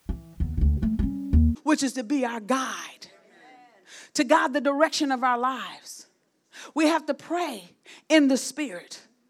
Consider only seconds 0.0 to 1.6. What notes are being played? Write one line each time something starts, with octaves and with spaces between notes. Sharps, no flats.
E3
D#2 B3
D2 D3
G3 A3
G3 C#4
D#2